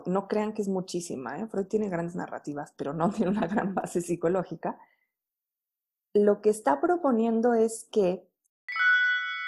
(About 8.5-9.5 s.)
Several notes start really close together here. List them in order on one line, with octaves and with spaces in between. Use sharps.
B6 C#7 E6 F#6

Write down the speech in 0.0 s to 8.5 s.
no crean que es muchísima, ¿eh? Freud tiene grandes narrativas, pero no tiene una gran base psicológica, lo que está proponiendo es que,